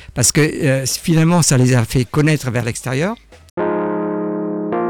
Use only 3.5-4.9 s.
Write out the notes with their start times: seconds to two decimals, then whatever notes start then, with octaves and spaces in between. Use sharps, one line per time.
3.57 F3 G#3 D#4
4.72 F3 A#3 F4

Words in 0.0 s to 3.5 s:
Parce que euh, finalement, ça les a fait connaître vers l'extérieur.